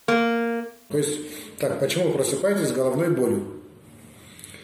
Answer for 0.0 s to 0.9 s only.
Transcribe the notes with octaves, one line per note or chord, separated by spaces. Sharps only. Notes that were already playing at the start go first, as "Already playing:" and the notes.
A#3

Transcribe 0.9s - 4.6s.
То есть, так, почему вы просыпаетесь с головной болью?